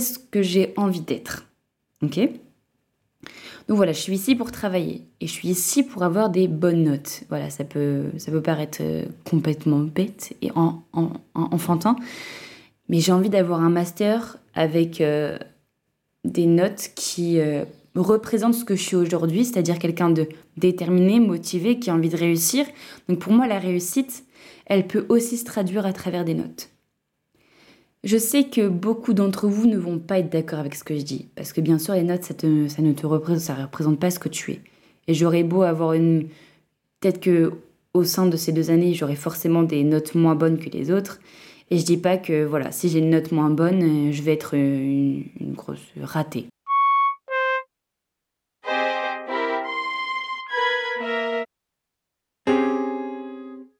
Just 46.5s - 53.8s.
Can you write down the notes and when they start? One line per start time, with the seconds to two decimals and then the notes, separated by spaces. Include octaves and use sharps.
46.69 C#6
47.31 C5
48.65 C4 G4 G#4 C5 D#5
49.26 C4 E4 G4 A#4
49.66 C6
50.51 A#4 B4 B5 G#6
50.98 A#3 A#4 E5
52.47 C4 C#4 G4 G#4